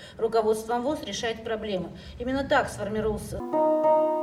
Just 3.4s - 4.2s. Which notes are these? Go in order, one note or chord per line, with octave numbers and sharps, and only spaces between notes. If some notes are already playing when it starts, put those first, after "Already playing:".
Already playing: B3 F4
D#4
D#4